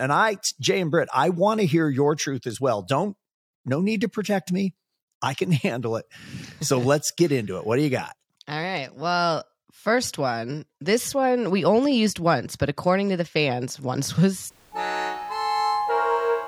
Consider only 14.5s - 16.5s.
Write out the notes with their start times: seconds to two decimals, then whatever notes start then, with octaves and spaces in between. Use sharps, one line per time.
14.75 F#3 D#4 A4 G#5
15.30 A4 C6
15.88 E4 A#4 C5 C#5